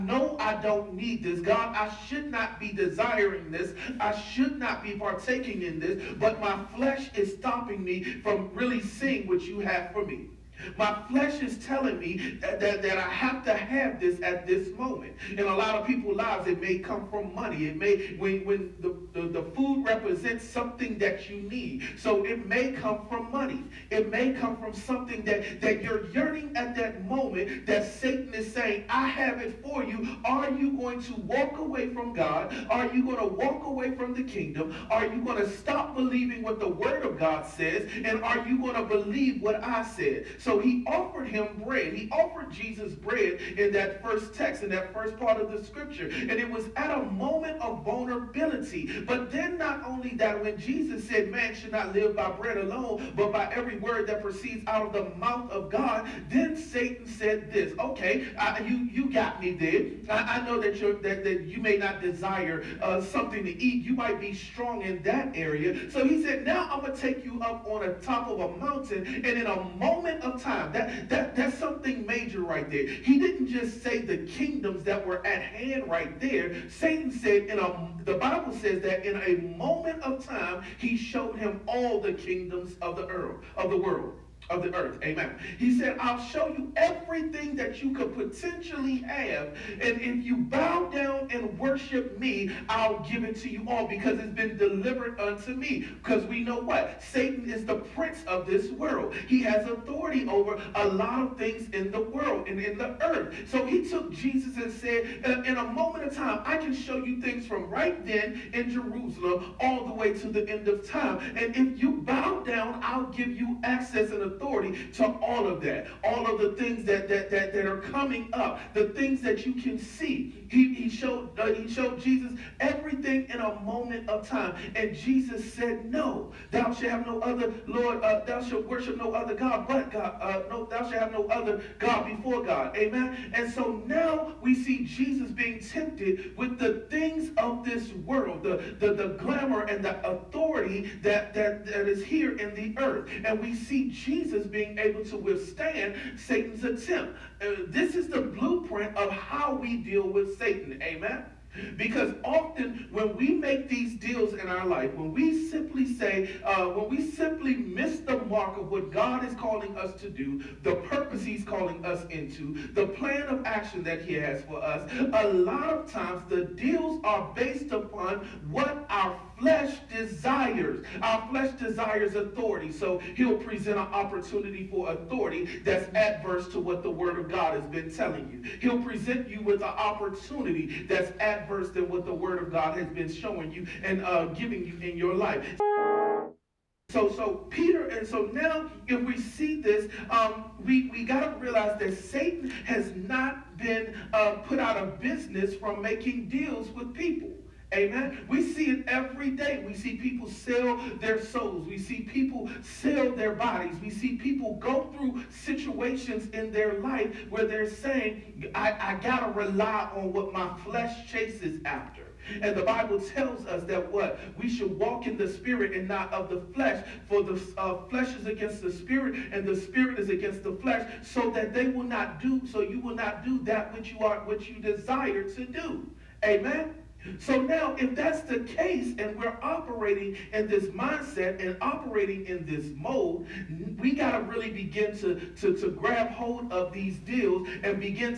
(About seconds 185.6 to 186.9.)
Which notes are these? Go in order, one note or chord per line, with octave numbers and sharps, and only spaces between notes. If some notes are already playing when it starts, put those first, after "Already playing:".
Already playing: G#4
E2 D#3 A3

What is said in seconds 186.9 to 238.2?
So, so Peter, and so now if we see this, um, we we got to realize that Satan has not been uh, put out of business from making deals with people. Amen. We see it every day. We see people sell their souls. We see people sell their bodies. We see people go through situations in their life where they're saying, I, I got to rely on what my flesh chases after. And the Bible tells us that what? We should walk in the spirit and not of the flesh. For the uh, flesh is against the spirit and the spirit is against the flesh so that they will not do, so you will not do that which you are, which you desire to do. Amen. So now, if that's the case, and we're operating in this mindset and operating in this mode, we got to really begin to, to, to grab hold of these deals and begin